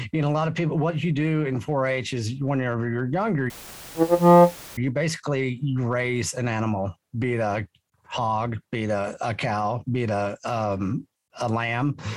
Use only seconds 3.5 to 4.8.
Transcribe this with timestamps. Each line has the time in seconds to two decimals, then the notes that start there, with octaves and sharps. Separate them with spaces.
3.97 E3
4.09 F3
4.20 F3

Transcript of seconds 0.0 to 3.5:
You know a lot of people what you do in 4-h is whenever you're younger